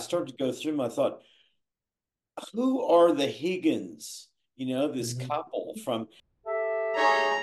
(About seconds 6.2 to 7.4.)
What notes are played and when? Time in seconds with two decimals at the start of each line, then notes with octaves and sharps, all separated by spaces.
6.45 G4 A4 E5
6.96 D#4 G#4 C#5 A#5